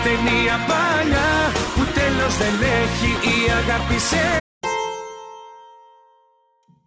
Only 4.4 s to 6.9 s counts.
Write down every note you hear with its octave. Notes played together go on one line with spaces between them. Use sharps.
A4 C5 A#5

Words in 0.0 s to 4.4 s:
ταινία παλιά που τέλος δεν έχει Η αγάπη σε